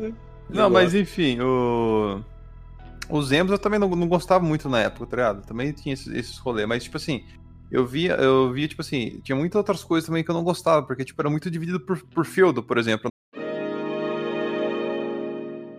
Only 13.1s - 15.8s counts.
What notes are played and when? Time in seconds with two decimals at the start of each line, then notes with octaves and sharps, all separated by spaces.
13.35 A#2 D#3 G#3 C#4 D#5